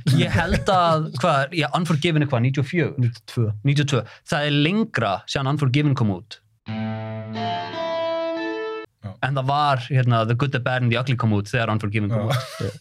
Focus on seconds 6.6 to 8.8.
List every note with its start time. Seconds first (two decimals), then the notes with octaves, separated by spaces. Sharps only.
6.68 A2
7.35 A4 F5
7.73 E4
8.37 A4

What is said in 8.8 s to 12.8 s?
Já. en það var hérna, The Good, The Bad and The Ugly kom út þegar Unforgiven kom Já. út.